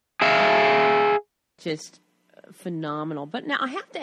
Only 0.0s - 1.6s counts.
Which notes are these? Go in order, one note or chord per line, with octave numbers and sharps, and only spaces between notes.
G#4 E5 F5